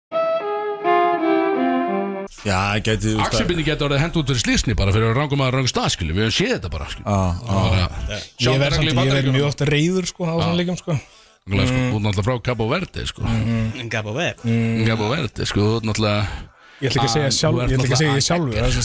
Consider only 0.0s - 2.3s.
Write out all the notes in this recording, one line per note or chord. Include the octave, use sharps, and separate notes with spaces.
E5
G#4
F4 G#4
E4 G4
C4 F4
G3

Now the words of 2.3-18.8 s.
Já, gæti þú Axelbindi getur orðið að henda út fyrir slísni bara fyrir að rangum að ranga stað skilju, við höfum séð þetta bara skilju Ah, ah, Ég verð mjög ofta reyður sko á svona leikjum sko. Sko, þú ert náttúrulega frá Cabo Verde sko. Vef Cabo Verde, sko, þú ert náttúrulega Ég ætla ekki að segja Ah, ég ætla ekki að segja sjálfur, það er svo